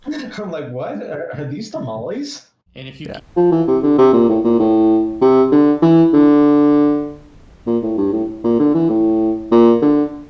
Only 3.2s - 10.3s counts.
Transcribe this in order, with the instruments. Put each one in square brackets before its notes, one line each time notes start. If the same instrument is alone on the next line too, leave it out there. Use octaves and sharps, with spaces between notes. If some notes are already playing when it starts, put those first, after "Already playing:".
[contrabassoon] F3
E3
C3
D3
C3
A#2
A2
A#2
A2
C3
D3
E3
D3
A#2
A2
G2
A2
A#2
D3
E3
A2
A#2
D3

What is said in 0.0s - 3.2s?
I'm like, what? Are, are these tamales? And if you Yeah.